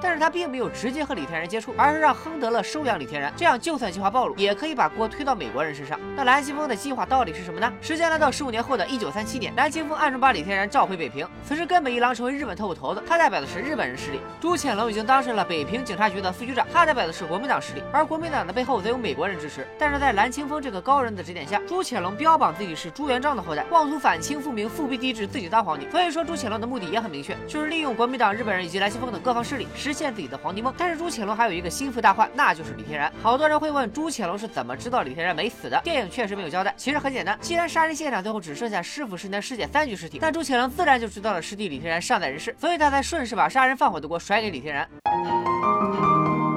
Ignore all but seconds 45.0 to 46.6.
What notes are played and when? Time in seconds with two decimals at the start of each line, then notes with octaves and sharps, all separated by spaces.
45.06 G#5
45.12 F3 A#5
45.29 A#2 A#5
45.46 A#2 C6
45.63 G#3 D6
45.81 G3 D#6
45.97 D#3 C6
46.03 D6
46.15 D#3
46.26 C6
46.32 A#3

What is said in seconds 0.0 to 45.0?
但是他并没有直接和李天然接触，而是让亨德勒收养李天然，这样就算计划暴露，也可以把锅推到美国人身上。那蓝清风的计划到底是什么呢？时间来到十五年后的一九三七年，蓝清风暗中把李天然召回北平。此时根本一郎成为日本特务头子，他代表的是日本人势力。朱潜龙已经当上了北平警察。局的副局长，他代表的是国民党势力，而国民党的背后则有美国人支持。但是在蓝清风这个高人的指点下，朱潜龙标榜自己是朱元璋的后代，妄图反清复明、复辟帝制，自己当皇帝。所以说，朱潜龙的目的也很明确，就是利用国民党、日本人以及蓝清风等各方势力，实现自己的皇帝梦。但是朱潜龙还有一个心腹大患，那就是李天然。好多人会问，朱潜龙是怎么知道李天然没死的？电影确实没有交代。其实很简单，既然杀人现场最后只剩下师傅、师娘、师姐三具尸体，那朱潜龙自然就知道了师弟李天然尚在人世，所以他才顺势把杀人放火的锅甩给李天然。